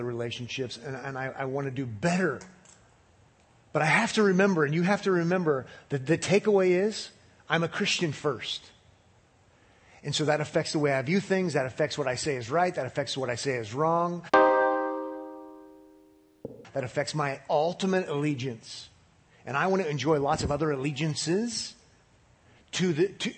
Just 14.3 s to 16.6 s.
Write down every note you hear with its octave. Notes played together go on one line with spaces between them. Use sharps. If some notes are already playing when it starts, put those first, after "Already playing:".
D#4 G4 C5